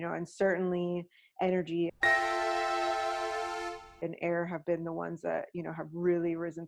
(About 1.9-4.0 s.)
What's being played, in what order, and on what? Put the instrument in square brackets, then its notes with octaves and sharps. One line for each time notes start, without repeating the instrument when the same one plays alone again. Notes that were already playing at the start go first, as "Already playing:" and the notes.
[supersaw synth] F4 A4 [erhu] E5 [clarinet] G5 [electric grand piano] A#6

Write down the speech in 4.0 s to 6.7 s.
and air have been the ones that you know have really risen